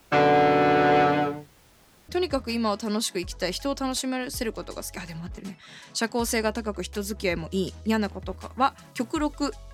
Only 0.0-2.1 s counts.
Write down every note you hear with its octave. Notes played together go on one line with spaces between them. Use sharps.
F#2 B2 D3